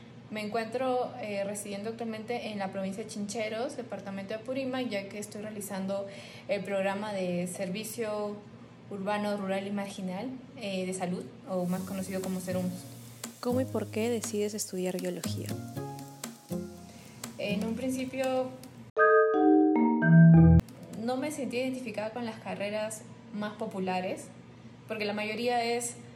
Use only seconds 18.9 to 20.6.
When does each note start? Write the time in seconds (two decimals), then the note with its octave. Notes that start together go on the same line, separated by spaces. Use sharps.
18.97 A4 D#5 D#6 G6 G#6
19.34 D#4 G4 F#5
19.76 A#3
20.02 E3 G6
20.34 E2 B2